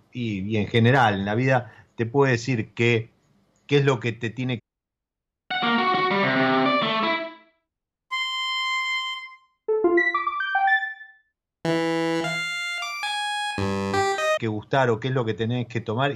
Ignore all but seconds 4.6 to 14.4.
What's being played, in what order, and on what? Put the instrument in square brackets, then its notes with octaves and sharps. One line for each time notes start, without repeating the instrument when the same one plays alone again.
[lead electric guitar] F#5
A#3
F#4
F#4
G3
C3
C3
D5
A3
E4
[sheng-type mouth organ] C6
[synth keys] A4
F4
B6
D6
D6
G6
G5
A6
[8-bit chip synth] E3
F5
D6
G#5
G2
G4
D#5